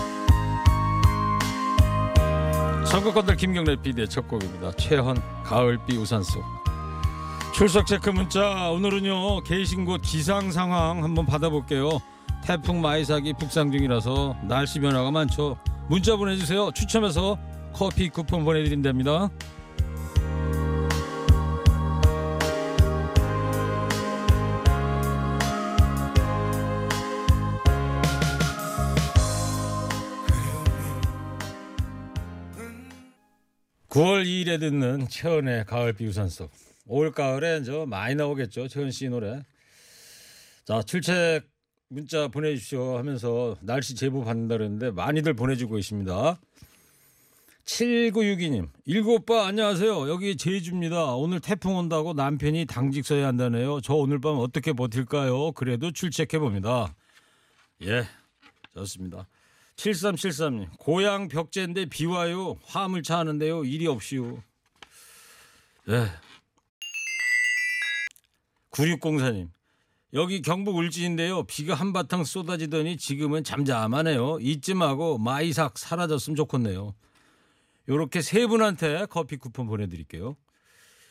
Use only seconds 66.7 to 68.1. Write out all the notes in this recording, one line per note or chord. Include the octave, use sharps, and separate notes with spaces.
F7
E7
C7
B6
C7
B6
F7
D7
D7
G#6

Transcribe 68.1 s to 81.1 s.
9604님, 여기 경북 울진인데요. 비가 한바탕 쏟아지더니 지금은 잠잠하네요. 이쯤하고 마이삭 사라졌으면 좋겠네요. 요렇게 세 분한테 커피 쿠폰 보내드릴게요.